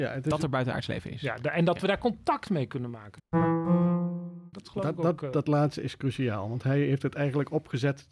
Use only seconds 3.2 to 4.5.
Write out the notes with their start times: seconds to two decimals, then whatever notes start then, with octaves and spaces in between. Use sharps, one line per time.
3.33 E3
3.66 F3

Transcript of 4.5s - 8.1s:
Dat geloof Dat, ik ook. dat, eh, dat laatste is cruciaal, want hij heeft het eigenlijk opgezet.